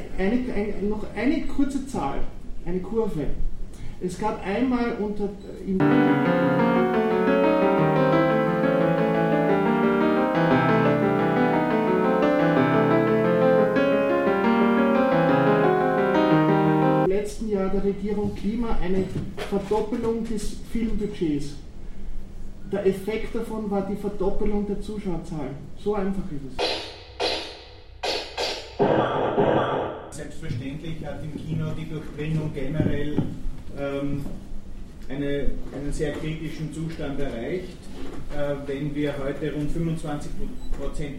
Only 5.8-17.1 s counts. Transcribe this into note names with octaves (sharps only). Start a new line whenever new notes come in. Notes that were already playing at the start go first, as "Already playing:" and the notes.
Already playing: D3 G3 A#3 E4
B3
C#3
F3
C#3
A#3
F#4
A3
F#3
C#4
D#4
G3
D#3
C4
E4
A3
F3
C#4
E3
A3
E3
D4
G3
A#3
G3
D#4
C4
E3
C3
A3
D4
G3
E3
B3
D#4
A3
F#3
C4
D4
E3
C3
A3
E4
A3
F3
C4
G#3
C#4
G#3
F4
G3
A#3
G3
C#4
C4
E3
C#3
G#3
F#4
C4
G3
D#4
D#3
G3
D#3
C4